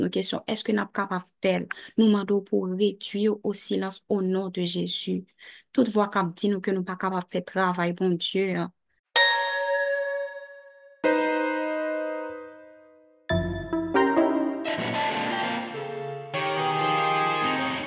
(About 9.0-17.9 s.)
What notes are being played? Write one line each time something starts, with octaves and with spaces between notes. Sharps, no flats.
C#5 A#5
D#4 B4 C5 D#5
G1 F#2 F3 E4 A6
E4
C#4 G4 A#4 G5 A#5 C6
C#4 D#4 E4
D4 D#5 E5
A#2 F#3 A3 C#4 F#4 B4
B4 D5 D#5 A5
G#3 A#3 C4 D4 F#4 A4
F4 G5
A#3 C4 F4
C#3 A4
D#3 G4 C#5
B2 G#4
D#3 F4 C5
A2 C4 D#4
C#5